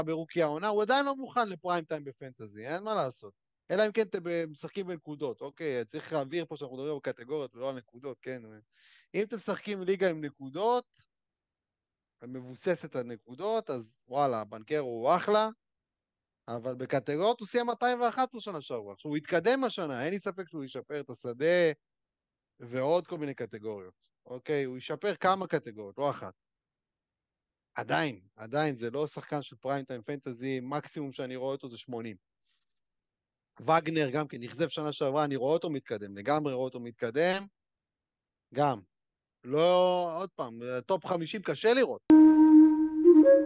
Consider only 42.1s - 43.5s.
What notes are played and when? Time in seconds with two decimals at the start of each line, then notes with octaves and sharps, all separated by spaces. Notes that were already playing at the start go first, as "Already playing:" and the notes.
Already playing: D#4
43.04 F4
43.14 D#4
43.24 C#5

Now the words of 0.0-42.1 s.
ברוקי העונה, הוא עדיין לא מוכן לפריים טיים בפנטזי, אין מה לעשות. אלא אם כן אתם משחקים בנקודות, אוקיי? צריך להעביר פה שאנחנו מדברים על קטגוריות ולא על נקודות, כן? אם אתם משחקים ליגה עם נקודות, מבוססת על נקודות, אז וואלה, בנקרו הוא אחלה, אבל בקטגוריות הוא סיים 211 שנה שעברה. הוא יתקדם השנה, אין לי ספק שהוא ישפר את השדה ועוד כל מיני קטגוריות. אוקיי, הוא ישפר כמה קטגוריות, לא אחת. עדיין, עדיין, זה לא שחקן של prime time פנטזי, מקסימום שאני רואה אותו זה 80. וגנר גם כן, אכזב שנה שעברה, אני רואה אותו מתקדם, לגמרי רואה אותו מתקדם, גם. לא, עוד פעם, top 50 קשה לראות,